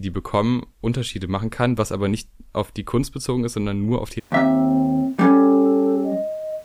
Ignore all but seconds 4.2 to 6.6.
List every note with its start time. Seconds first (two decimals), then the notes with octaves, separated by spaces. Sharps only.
4.32 D#2 C4 E5
5.19 G3 C#4 A4
6.05 D#5